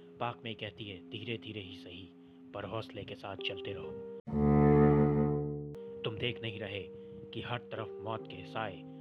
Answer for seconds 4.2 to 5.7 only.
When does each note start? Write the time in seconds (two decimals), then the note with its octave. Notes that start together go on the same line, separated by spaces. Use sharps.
4.31 D2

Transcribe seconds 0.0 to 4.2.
पाक में कहती है धीरे धीरे ही सही, पर हौसले के साथ चलते रहो।